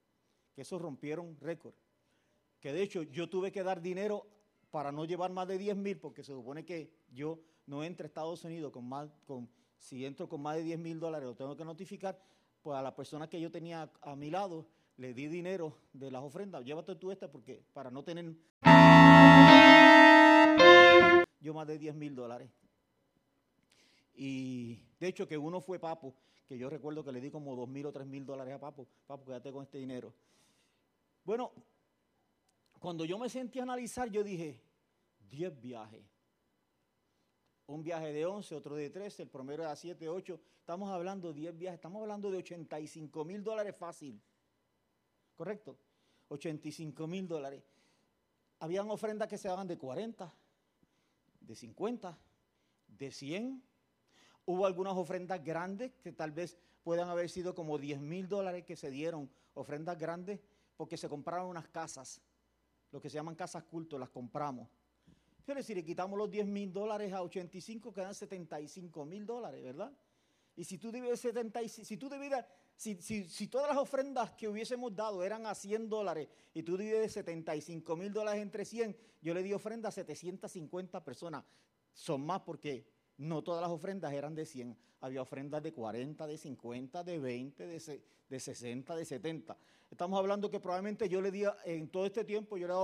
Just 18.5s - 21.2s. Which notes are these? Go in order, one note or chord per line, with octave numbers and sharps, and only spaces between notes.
E2 C#4 E5 A5 A#5
D#4
F4 C5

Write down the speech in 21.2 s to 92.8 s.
yo más de 10 mil dólares. Y de hecho que uno fue Papo, que yo recuerdo que le di como dos mil o tres mil dólares a Papo, Papo, quédate con este dinero. Bueno, cuando yo me sentí a analizar, yo dije, 10 viajes. un viaje de 11, otro de 13, el promedio era 7, 8. Estamos hablando de 10 viajes, estamos hablando de 85 mil dólares fácil. ¿Correcto? 85 mil dólares. Habían ofrendas que se daban de 40, de 50, de 100. Hubo algunas ofrendas grandes que tal vez puedan haber sido como 10 mil dólares que se dieron, ofrendas grandes, porque se compraron unas casas, lo que se llaman casas cultos, las compramos. Quiere decir, le quitamos los 10 mil dólares a 85, quedan 75 mil dólares, ¿verdad? Y si tú divides 75, si tú divides, si, si, todas las ofrendas que hubiésemos dado eran a 100 dólares y tú divides 75 mil dólares entre 100, yo le di ofrenda a 750 personas. Son más porque no todas las ofrendas eran de 100, había ofrendas de 40, de 50, de 20, de, de 60, de 70. Estamos hablando que probablemente yo le di, en todo este tiempo, yo le he dado